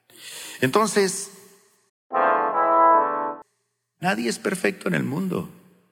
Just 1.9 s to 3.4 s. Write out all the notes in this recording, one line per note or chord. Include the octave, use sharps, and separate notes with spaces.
E2 D3 F3 A3 C4
A2 E3 G#3 E4
E2 D3 A3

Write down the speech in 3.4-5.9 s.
nadie es perfecto en el mundo.